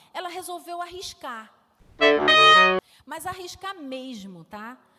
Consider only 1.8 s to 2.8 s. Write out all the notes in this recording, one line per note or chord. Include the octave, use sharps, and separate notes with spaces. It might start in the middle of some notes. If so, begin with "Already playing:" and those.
D3 E5
D2
D#5
D2
F#3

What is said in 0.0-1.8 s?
Ela resolveu arriscar,